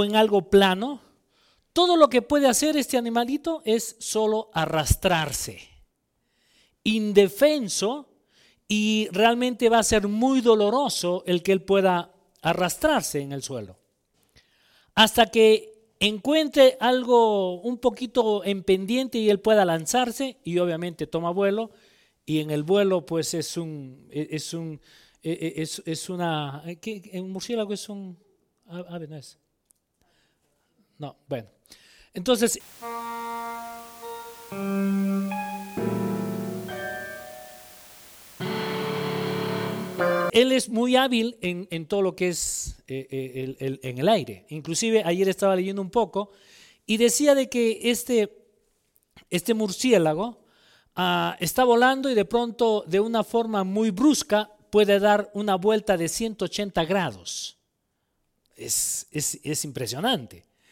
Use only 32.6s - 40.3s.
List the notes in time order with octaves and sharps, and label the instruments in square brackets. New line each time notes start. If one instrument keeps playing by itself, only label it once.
[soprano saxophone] A#3
A#4
[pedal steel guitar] G3
G#5
[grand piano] A#2 E3 F#3 G3 A3 A#3
D5 D#5 F#5 G6
[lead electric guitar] F#3 A3
[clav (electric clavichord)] F3 [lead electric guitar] D5